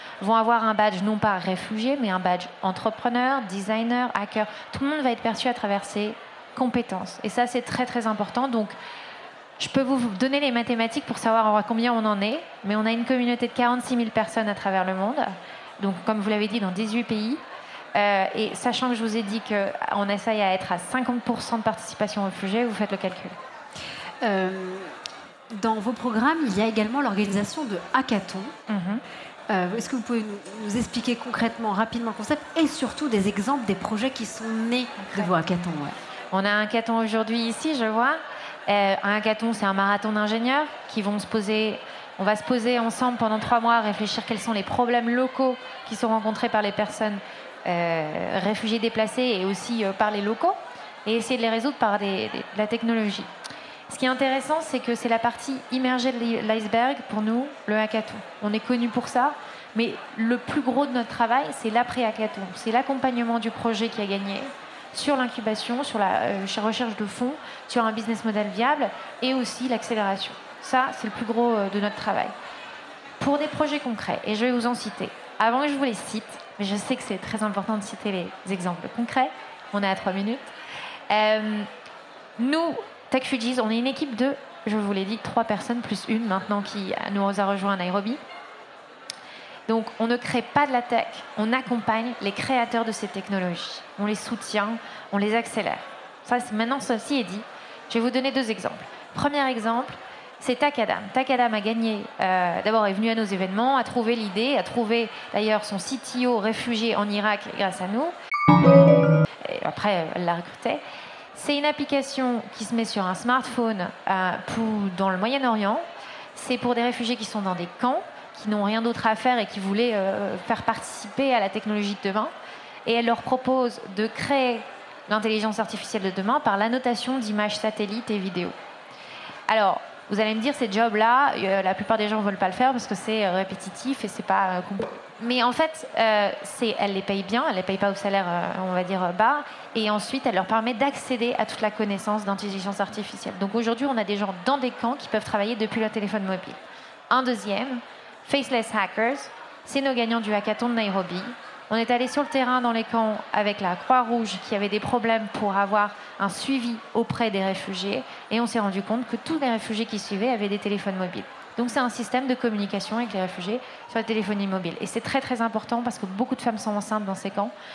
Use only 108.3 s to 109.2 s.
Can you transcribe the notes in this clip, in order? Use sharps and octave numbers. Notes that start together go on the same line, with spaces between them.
D6 C#7
D3 F3 D4 G#5 A#5 B5
E3 C#4 B4 C#5 D#6
D5
D#3 F6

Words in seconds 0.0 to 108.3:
vont avoir un badge non pas réfugié, mais un badge entrepreneur, designer, hacker. Tout le monde va être perçu à travers ses compétences. Et ça, c'est très très important. Donc, je peux vous donner les mathématiques pour savoir combien on en est, mais on a une communauté de 46 000 personnes à travers le monde, donc comme vous l'avez dit, dans 18 pays. Euh, et sachant que je vous ai dit qu'on essaye à être à 50% de participation réfugiés, vous faites le calcul. Euh, dans vos programmes, il y a également l'organisation de hackathons. Mhm. Euh, est-ce que vous pouvez nous, expliquer concrètement, rapidement le concept et surtout des exemples des projets qui sont nés de vos hackathons On a un hackathon aujourd'hui ici, je vois. Euh, un hackathon, c'est un marathon d'ingénieurs qui vont se poser. On va se poser ensemble pendant trois mois, réfléchir quels sont les problèmes locaux qui sont rencontrés par les personnes euh, réfugiés déplacés et aussi euh, par les locaux, et essayer de les résoudre par la technologie. Ce qui est intéressant, c'est que c'est la partie immergée de l'iceberg pour nous, le hackathon. On est connu pour ça, mais le plus gros de notre travail, c'est l'après-hackathon. C'est l'accompagnement du projet qui a gagné, sur l'incubation, sur la euh, recherche de fonds, sur un business model viable et aussi l'accélération. Ça, c'est le plus gros euh, de notre travail. Pour des projets concrets, et je vais vous en citer, avant que je vous les cite, mais je sais que c'est très important de citer les exemples concrets, on est à trois minutes. Euh, nous, Tech Fujis, on est une équipe de, je vous l'ai dit, trois personnes plus une maintenant qui nous a rejoint à Nairobi. Donc on ne crée pas de la tech, on accompagne les créateurs de ces technologies. On les soutient, on les accélère. Ça, maintenant, ceci est dit. Je vais vous donner deux exemples. Premier exemple, c'est Takadam. Takadam a gagné, euh, d'abord est venu à nos événements, a trouvé l'idée, a trouvé d'ailleurs son CTO réfugié en Irak grâce à nous,